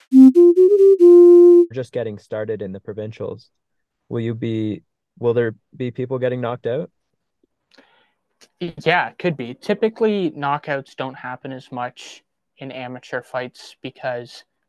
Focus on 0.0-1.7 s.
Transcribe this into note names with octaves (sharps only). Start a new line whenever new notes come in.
C4
F4
F#4
G#4
G4
F4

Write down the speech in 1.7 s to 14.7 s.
just getting started in the provincials? Will you be will there be people getting knocked out? Yeah, it could be. Typically, knockouts don't happen as much in amateur fights because